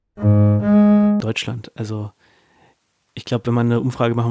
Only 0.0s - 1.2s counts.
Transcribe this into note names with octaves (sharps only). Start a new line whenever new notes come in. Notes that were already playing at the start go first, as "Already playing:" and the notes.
G#2
G#3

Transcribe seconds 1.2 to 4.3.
Deutschland. Also ich glaube, wenn man eine Umfrage machen